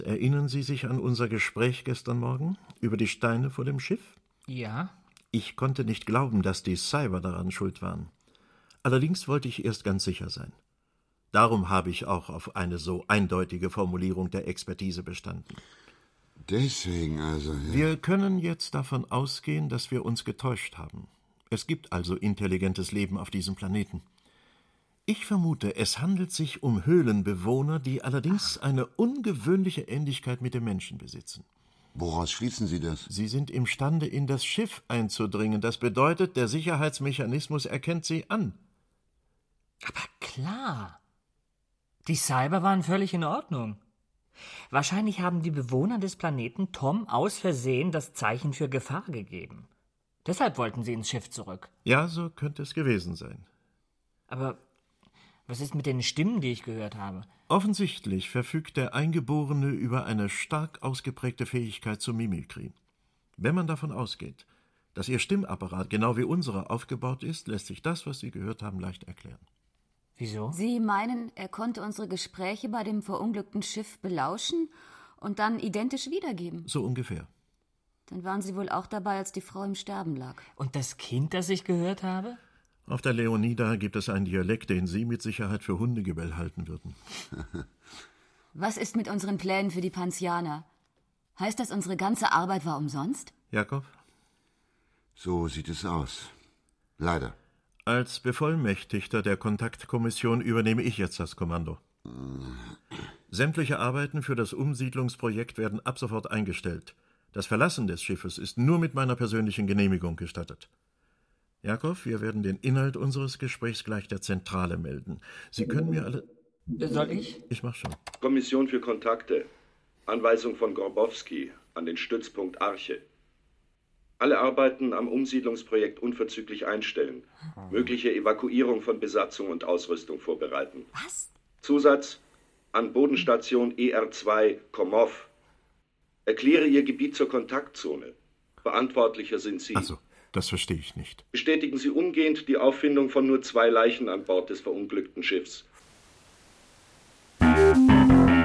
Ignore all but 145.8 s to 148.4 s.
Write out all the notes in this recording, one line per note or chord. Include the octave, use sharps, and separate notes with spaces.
D#2 B3
G4
C4
C#2 G2
F1
E2